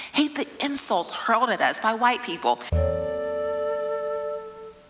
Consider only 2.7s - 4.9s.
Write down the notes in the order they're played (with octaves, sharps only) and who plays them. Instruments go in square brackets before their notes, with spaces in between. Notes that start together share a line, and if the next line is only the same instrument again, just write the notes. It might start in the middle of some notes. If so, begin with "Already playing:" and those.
[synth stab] E2 [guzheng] F#3 A#3 C4 [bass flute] A4 [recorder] D5